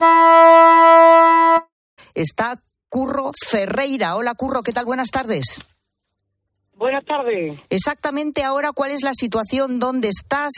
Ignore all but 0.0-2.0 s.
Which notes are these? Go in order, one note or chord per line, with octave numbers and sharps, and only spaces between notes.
E4 E5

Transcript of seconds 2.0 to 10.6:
está Curro Ferreira. Hola Curro, ¿qué tal? Buenas tardes. Buenas tardes. Exactamente ahora, ¿cuál es la situación? ¿Dónde estás?